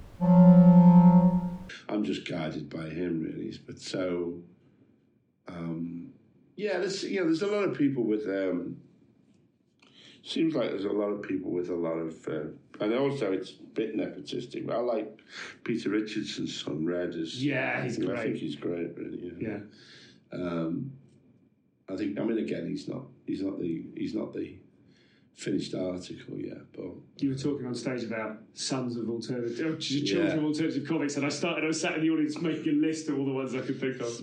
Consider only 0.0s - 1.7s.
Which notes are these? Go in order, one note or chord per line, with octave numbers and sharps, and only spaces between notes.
F3 F#3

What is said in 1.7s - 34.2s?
I'm just guided by him, really. But so, um, yeah, there's you know, there's a lot of people with. Um, seems like there's a lot of people with a lot of, uh, and also it's a bit nepotistic. But I like Peter Richardson's son, Red. Is Yeah, he's I great. think he's great, really. you know. Yeah. Um, I think. I mean, again, he's not. He's not the. He's not the finished article yet, but You were talking on stage about sons of alternative, oh, children Yeah. of alternative comics, and I started. I was sat in the audience making a list of all the ones I could think of.